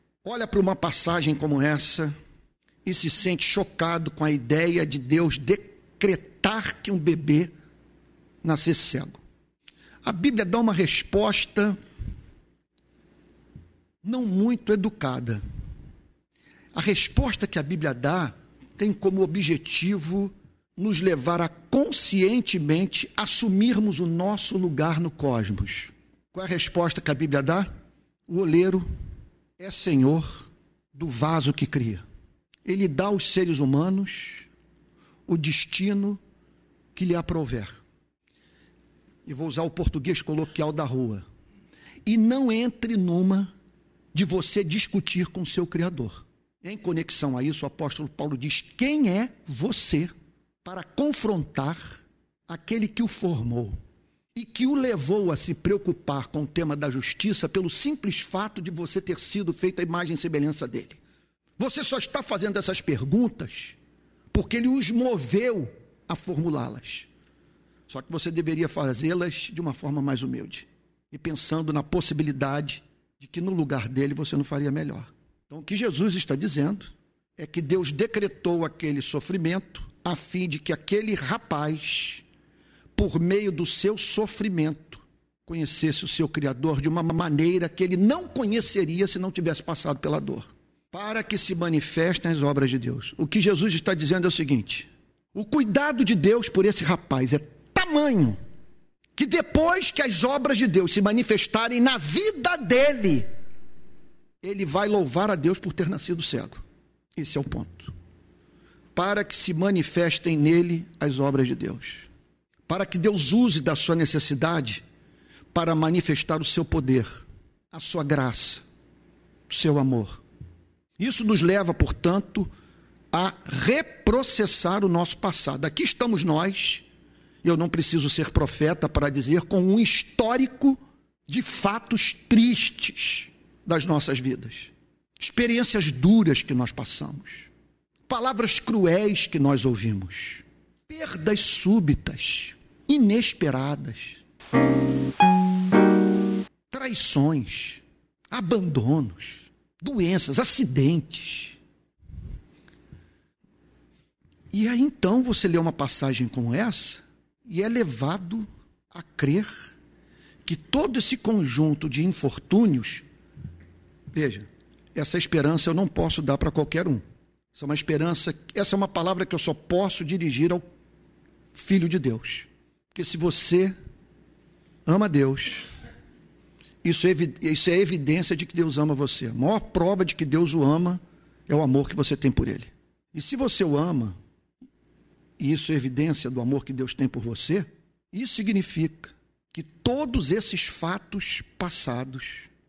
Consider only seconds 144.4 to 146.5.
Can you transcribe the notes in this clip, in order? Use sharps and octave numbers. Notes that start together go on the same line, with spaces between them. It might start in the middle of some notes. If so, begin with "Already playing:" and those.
C2 C3 A#3 C#4 D#4
F#3 G#5
G3 A#3 D#4 F#4 G4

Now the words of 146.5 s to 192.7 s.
traições, abandonos, doenças, acidentes. E aí então você lê uma passagem como essa e é levado a crer que todo esse conjunto de infortúnios, veja, essa esperança eu não posso dar para qualquer um. Essa é uma esperança, essa é uma palavra que eu só posso dirigir ao filho de Deus. Porque se você ama Deus, isso é, isso é evidência de que Deus ama você. A maior prova de que Deus o ama é o amor que você tem por Ele. E se você o ama, e isso é evidência do amor que Deus tem por você, isso significa que todos esses fatos passados